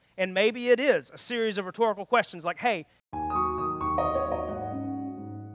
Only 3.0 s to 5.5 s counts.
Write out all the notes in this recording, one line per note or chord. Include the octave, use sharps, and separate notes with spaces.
D#2 G#5
D#6
F#3 C#6
D#3 D#6
D#2 C#6
D#5
D#2
C#5
F#3
D#5
G#2 F#5
C#4
F#3
G#2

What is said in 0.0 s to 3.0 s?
And maybe it is a series of rhetorical questions like, hey,